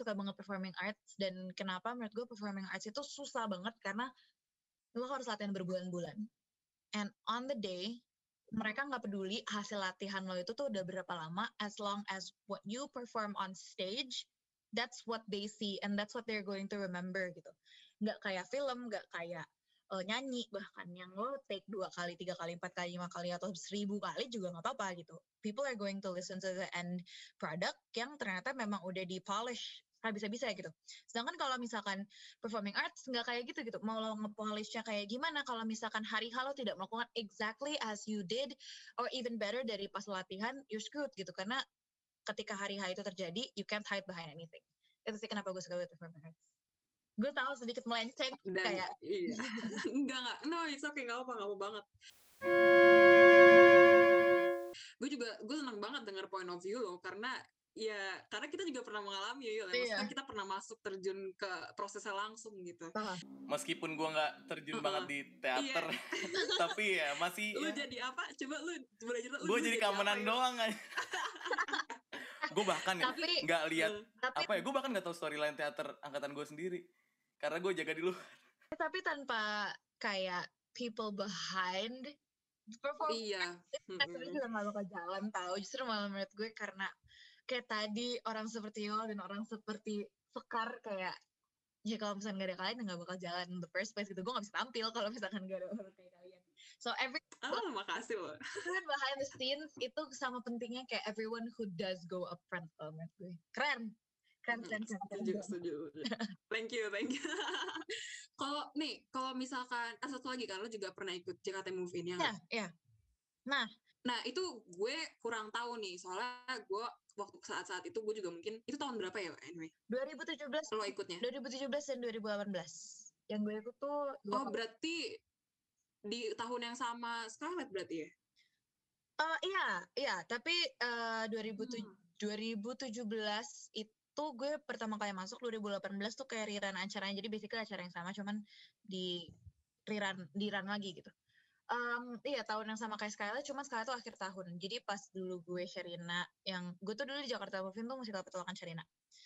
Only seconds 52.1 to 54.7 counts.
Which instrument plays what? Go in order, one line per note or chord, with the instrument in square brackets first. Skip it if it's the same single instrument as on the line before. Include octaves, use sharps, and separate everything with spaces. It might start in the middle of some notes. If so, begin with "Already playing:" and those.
[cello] F4 C#5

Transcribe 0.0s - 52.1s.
suka banget performing arts dan kenapa menurut gue performing arts itu susah banget karena lo harus latihan berbulan-bulan and on the day mereka nggak peduli hasil latihan lo itu tuh udah berapa lama as long as what you perform on stage that's what they see and that's what they're going to remember gitu. Nggak kayak film nggak kayak uh, nyanyi bahkan yang lo take dua kali tiga kali empat kali lima kali atau seribu kali juga nggak apa-apa gitu. People are going to listen to the end product yang ternyata memang udah di polish habis-habisnya gitu. Sedangkan kalau misalkan performing arts nggak kayak gitu gitu. Mau lo ngepolishnya kayak gimana kalau misalkan hari halo tidak melakukan exactly as you did or even better dari pas latihan, you're screwed gitu. Karena ketika hari H itu terjadi, you can't hide behind anything. Itu sih kenapa gue suka with performing arts. Gue tahu sedikit melenceng dan kayak iya enggak enggak no it's okay nggak apa nggak apa banget